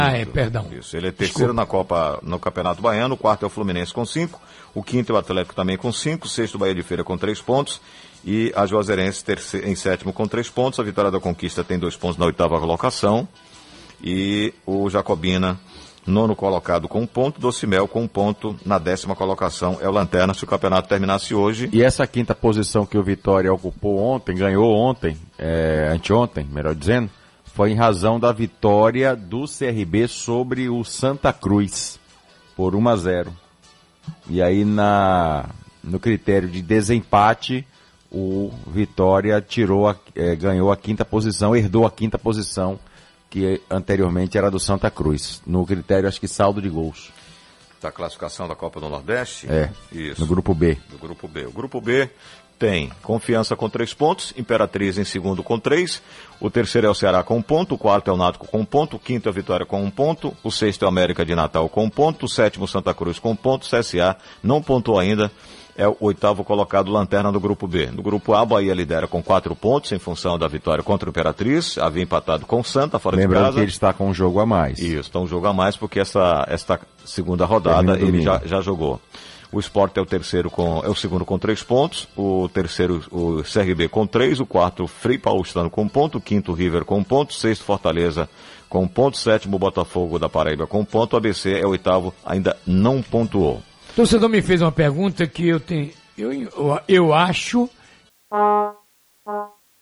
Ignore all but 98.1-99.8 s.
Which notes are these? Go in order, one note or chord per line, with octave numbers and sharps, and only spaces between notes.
G#3
G#3